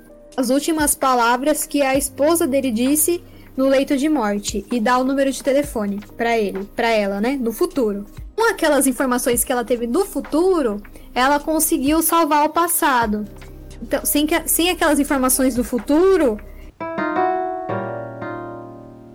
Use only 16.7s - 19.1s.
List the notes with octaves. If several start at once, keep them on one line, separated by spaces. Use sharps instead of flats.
E4
D#4 F4
E4 F#4
A#2 G3 A#3 C#4
D#4 F4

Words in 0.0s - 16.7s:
as últimas palavras que a esposa dele disse no leito de morte e dá o número de telefone para ele, para ela, né, no futuro. Com aquelas informações que ela teve do futuro, ela conseguiu salvar o passado. Então, sem, que, sem aquelas informações do futuro,